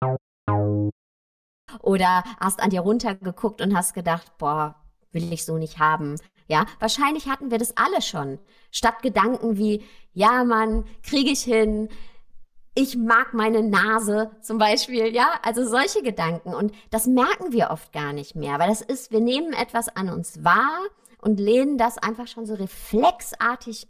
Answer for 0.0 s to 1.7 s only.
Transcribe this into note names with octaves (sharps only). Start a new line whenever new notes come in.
C3
G#2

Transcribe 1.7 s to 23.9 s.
Oder hast an dir runtergeguckt und hast gedacht, boah, will ich so nicht haben. Ja, wahrscheinlich hatten wir das alle schon. Statt Gedanken wie, ja, Mann, kriege ich hin, ich mag meine Nase zum Beispiel, ja, also solche Gedanken. Und das merken wir oft gar nicht mehr, weil das ist, wir nehmen etwas an uns wahr und lehnen das einfach schon so reflexartig